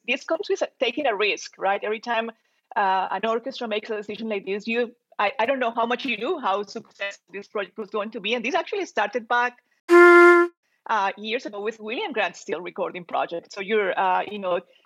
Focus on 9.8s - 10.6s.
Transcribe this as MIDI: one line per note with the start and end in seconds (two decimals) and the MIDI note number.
9.90 10.42 65